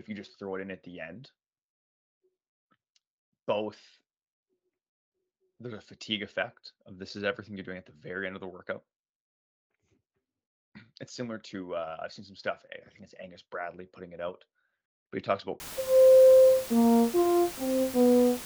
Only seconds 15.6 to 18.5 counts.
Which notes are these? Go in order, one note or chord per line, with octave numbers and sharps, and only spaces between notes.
C5
A#3
F4
C4
B3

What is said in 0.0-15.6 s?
if you just throw it in at the end, both there's a fatigue effect of this is everything you're doing at the very end of the workout. It's similar to uh, I've seen some stuff. I think it's Angus Bradley putting it out, but he talks about